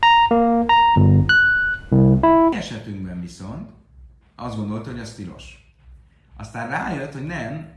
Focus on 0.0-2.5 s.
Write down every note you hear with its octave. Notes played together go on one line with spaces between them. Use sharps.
A#5
A#3
A#5
G1
F#6
C2
E4